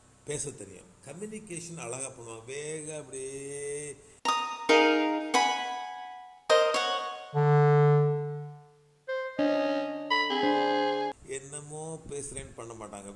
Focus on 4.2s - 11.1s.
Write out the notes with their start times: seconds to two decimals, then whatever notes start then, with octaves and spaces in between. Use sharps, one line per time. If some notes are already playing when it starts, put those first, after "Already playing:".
4.25 A#5 D#6
4.69 D#4 G#4 A#4 F5
5.34 F#5 G#5 B5
6.49 A#4 C5 D#5
6.74 C#5 F#5
7.35 D3
9.08 C5
9.39 C#4 D4 D#5
10.11 A4 B5
10.30 C4 G#4
10.43 D4 C5